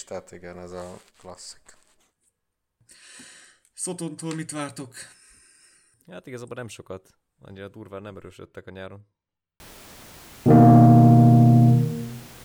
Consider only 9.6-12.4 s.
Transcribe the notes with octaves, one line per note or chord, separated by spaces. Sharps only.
B2 D#3 A#3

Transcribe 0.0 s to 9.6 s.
tehát igen, ez a klasszik. Szotontól mit vártok? Hát igazából nem sokat. Annyira durván nem erősödtek a nyáron.